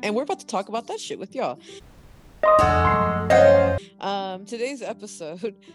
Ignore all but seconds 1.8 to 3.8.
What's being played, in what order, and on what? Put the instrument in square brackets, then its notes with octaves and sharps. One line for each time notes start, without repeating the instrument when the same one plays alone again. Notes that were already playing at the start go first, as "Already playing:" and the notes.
[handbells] D#5 C6 D#6
[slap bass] E2 D4 [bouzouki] G#3 F#4 A4
[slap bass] F#2 F3 A3 [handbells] C6 C7
[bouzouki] C#4 F4 C5 [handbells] D#5 F#5